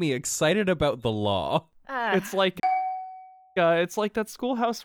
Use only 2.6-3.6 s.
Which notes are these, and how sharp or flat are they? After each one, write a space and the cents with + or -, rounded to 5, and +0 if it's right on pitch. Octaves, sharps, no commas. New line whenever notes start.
F#5 +20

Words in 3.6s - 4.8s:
uh it's like that schoolhouse